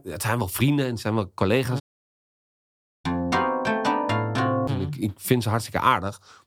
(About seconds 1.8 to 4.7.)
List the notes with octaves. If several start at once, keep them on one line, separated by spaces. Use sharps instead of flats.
F2
B3 C4 D#4 F#4 G4 F5
A3 G5
B3 D4 D#4 B4
A2 F5
C3 F4 F#4